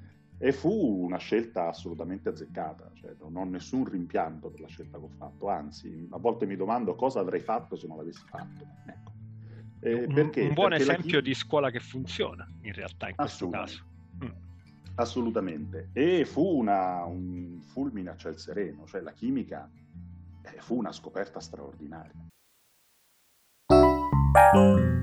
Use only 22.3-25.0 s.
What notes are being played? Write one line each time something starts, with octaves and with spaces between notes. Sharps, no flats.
C2 D4 F#4 E5 E6
B5
C#2
D5 F5 G5 G#5 A#5
G2 G3 C5
F2 B2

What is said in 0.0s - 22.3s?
E fu una scelta assolutamente azzeccata, cioè non ho nessun rimpianto per la scelta che ho fatto, anzi, a volte mi domando cosa avrei fatto se non l'avessi fatto. Ecco. Eh, un, perché? un, buon perché esempio la... di scuola che funziona, in realtà, in questo caso. Mm. Assolutamente. E fu una, un fulmine a ciel sereno, cioè la chimica eh, fu una scoperta straordinaria.